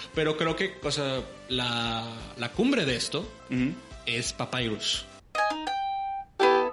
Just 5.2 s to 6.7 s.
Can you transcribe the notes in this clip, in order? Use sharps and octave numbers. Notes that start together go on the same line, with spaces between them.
D#5 G#5
D#4
G5
B3 E4 G4 A4